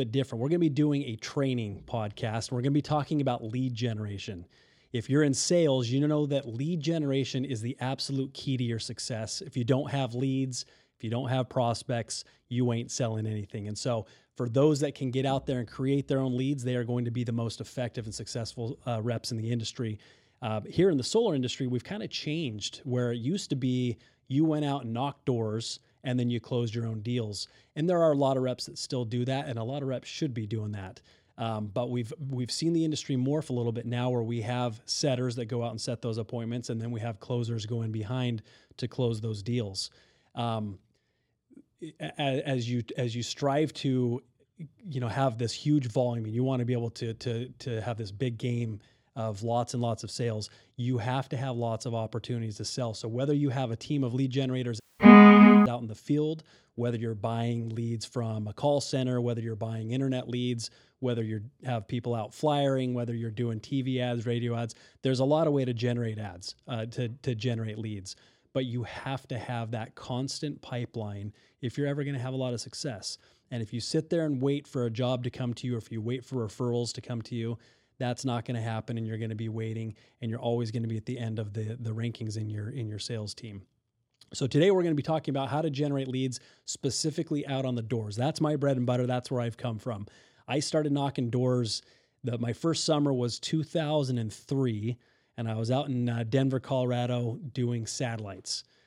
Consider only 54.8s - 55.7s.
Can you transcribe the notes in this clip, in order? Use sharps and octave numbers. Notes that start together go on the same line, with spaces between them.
G#3 B3